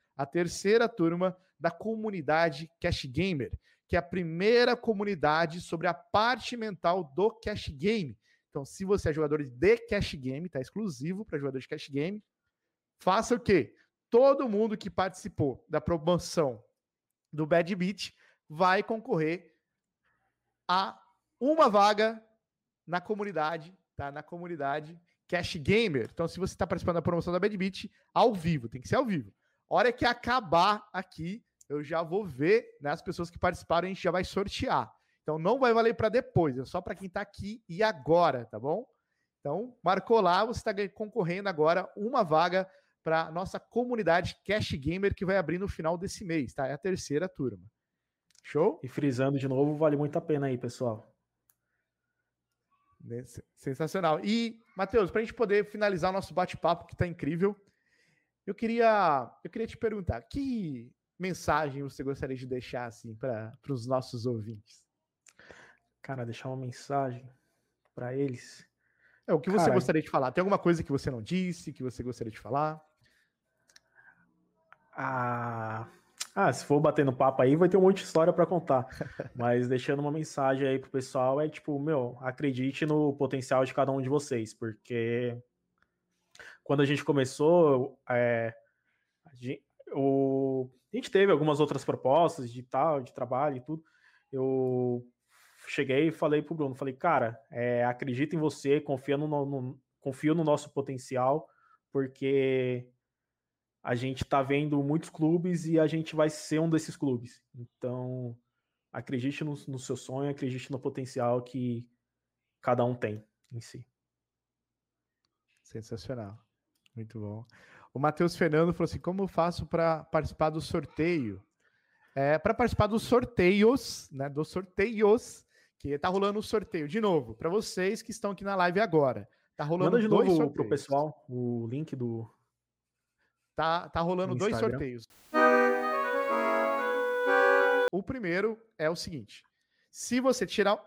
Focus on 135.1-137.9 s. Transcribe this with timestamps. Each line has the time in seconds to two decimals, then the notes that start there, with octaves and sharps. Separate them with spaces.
135.34 B3 D#4 G4 D#5
135.82 D#5
135.92 C#5
136.03 B4
136.13 C#4 C#5
136.29 A#3 E4 G#4
136.78 B4
137.26 C#4 G4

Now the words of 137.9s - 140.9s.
O primeiro é o seguinte: se você tirar.